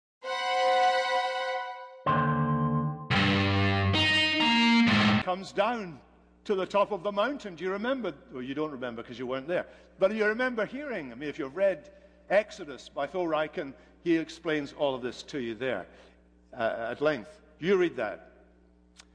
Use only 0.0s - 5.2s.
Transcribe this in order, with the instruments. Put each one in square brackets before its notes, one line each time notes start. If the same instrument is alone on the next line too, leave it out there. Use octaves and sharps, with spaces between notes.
[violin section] C5 F#5 B5
[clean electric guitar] D#2 B2 D3 C5
[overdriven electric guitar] C2 G2
D#4
A#3 A#5
A2 G#3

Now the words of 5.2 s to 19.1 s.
comes down to the top of the mountain. Do you remember? Well, you don't remember because you weren't there. But you remember hearing. I mean, if you've read Exodus by Phil Ryken, he explains all of this to you there uh, at length. You read that.